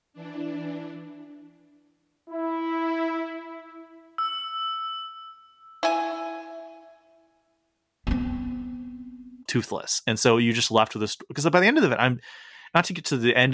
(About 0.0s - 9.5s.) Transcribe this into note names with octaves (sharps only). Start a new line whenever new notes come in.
E3 D4
E4
E6
E4 G#5
B3 C4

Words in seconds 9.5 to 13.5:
toothless, and so you just left with this because by the end of it, I'm not to get to the end